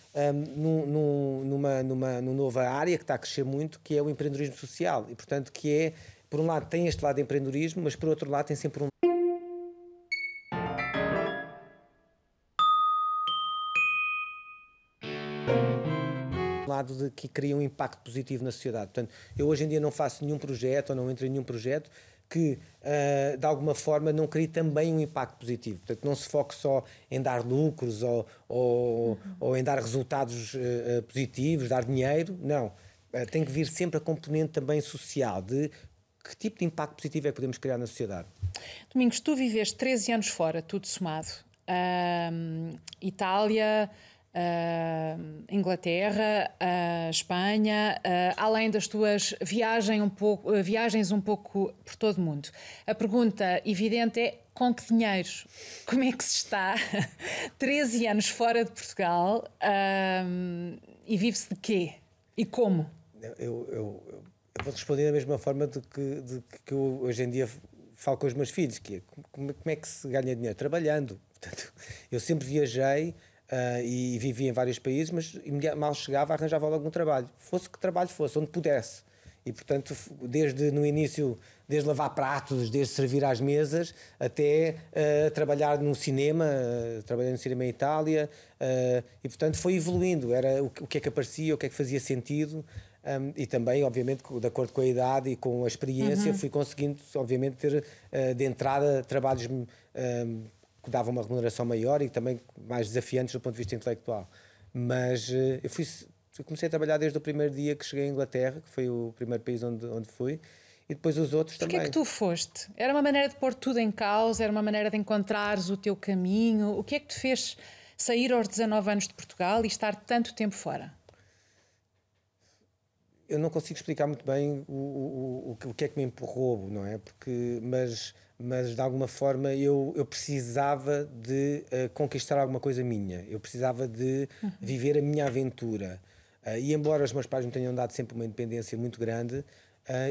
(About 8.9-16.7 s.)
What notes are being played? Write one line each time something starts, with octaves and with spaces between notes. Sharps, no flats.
F4
C#7
E1 A2 F3
C2 F5
E6 A6 B6 C7 D7
D#1 A#1 C#3 G#3 D#5 G#6
E3 G3 G4 A4 D5 E5
F5 G#6
D#6
G7
D#7
D3 A3 F#4
B2 A#3 C4 A#4
C3 D#3 E4 C5
F2 F#4 G#4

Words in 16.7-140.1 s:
lado de que cria um impacto positivo na sociedade. Portanto, eu hoje em dia não faço nenhum projeto ou não entro em nenhum projeto que uh, de alguma forma não crie também um impacto positivo. Portanto, não se foque só em dar lucros ou, ou, uhum. ou em dar resultados uh, positivos, dar dinheiro. Não. Uh, tem que vir sempre a componente também social de que tipo de impacto positivo é que podemos criar na sociedade. Domingos, tu viveste 13 anos fora, tudo somado uh, Itália, uh, Inglaterra, uh, Espanha, além das tuas viagem um pouco, viagens um pouco por todo o mundo. A pergunta evidente é com que dinheiro? Como é que se está 13 anos fora de Portugal e vive-se de quê? E como? Eu, eu, eu, vou responder da mesma forma de que, de que eu hoje em dia falo com os meus filhos, que é como, como é que se ganha dinheiro? Trabalhando. Portanto, eu sempre viajei uh, e vivi em vários países, mas mal chegava, arranjava algum trabalho, fosse que trabalho fosse, onde pudesse. E, portanto, desde no início, desde lavar pratos, desde servir às mesas, até uh, trabalhar no cinema, uh, trabalhei no cinema em Itália, uh, e, portanto, foi evoluindo. Era o, o, que é que aparecia, o que é que fazia sentido, um, e também, obviamente, de acordo com a idade e com a experiência, uhum. fui conseguindo, obviamente, ter de entrada trabalhos um, que davam uma remuneração maior e também mais desafiantes do ponto de vista intelectual. Mas uh, eu fui comecei a trabalhar desde o primeiro dia que cheguei à Inglaterra, que foi o primeiro país onde, onde fui, e depois os outros Porquê também. que tu foste? Era uma maneira de pôr tudo em causa? Era uma maneira de encontrares o teu caminho? O que é que te fez sair aos 19 anos de Portugal e estar tanto tempo fora? Eu não consigo explicar muito bem o, o, o, o que é que me empurrou, não é? Porque, mas, mas de alguma forma eu, eu precisava de uh, conquistar alguma coisa minha. Eu precisava de uhum. viver a minha aventura. Uh, e embora os meus pais me tenham dado sempre uma independência muito grande, uh,